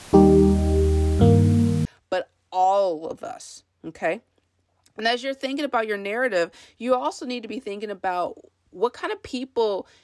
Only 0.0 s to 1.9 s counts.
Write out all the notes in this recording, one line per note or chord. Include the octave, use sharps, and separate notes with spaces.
D#2 D#3 G3 D#4 G4
G2 D#3 A#3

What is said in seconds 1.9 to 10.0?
but all of us, okay? And as you're thinking about your narrative, you also need to be thinking about what kind of people